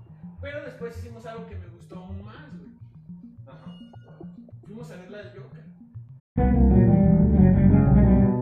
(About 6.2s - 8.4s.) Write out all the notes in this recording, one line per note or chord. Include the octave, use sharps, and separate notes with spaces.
C2 B3
C2 A#3
A#2 F#3
E1 G3
E1
D2
G3
F#1 F#3
F#1 G3
C#3 G#3
B1 G3
G#3
B2 G3
B2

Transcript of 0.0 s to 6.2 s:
Pero después hicimos algo que me gustó aún más, güey. Ajá. Fuimos a ver la del Joker.